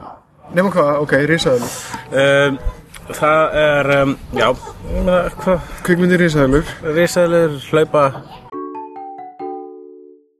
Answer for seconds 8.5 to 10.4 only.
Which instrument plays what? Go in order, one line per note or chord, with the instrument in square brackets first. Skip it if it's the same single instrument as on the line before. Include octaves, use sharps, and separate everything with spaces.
[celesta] D4 F#4 A4 C#6
A5
G5
F#5
D4 F#4 A4 G5